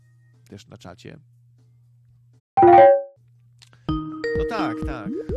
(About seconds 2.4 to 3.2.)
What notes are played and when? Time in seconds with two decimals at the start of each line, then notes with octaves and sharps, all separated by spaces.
2.57 G5
2.62 F4
2.68 F5
2.73 G5
2.78 C#5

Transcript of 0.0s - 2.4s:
Też na czacie.